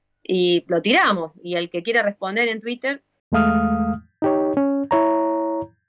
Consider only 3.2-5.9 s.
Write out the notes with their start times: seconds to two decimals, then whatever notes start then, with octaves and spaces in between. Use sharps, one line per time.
3.32 E2 G#3 A3 F5 D#6 F6
4.22 D#4 G4 C#5
4.57 C#4
4.91 E4 C#5 A#5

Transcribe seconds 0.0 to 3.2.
Y lo tiramos. Y el que quiera responder en Twitter